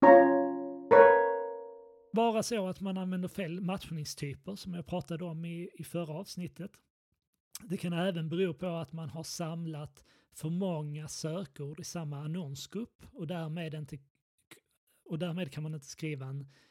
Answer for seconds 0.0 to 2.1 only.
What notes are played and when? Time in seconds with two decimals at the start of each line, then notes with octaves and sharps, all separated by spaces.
0.02 C#4 F4 C#5 A#5
0.91 A#4 B4 C#5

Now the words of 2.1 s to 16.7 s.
vara så att man använder fel matchningstyper som jag pratade om i, i förra avsnittet. Det kan även bero på att man har samlat för många sökord i samma annonsgrupp och därmed, inte, och därmed kan man inte skriva en